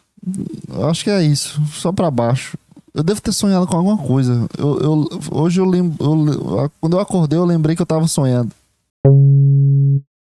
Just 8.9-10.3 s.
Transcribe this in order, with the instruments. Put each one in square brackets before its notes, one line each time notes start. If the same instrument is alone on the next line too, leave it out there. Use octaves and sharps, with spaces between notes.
[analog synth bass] C#3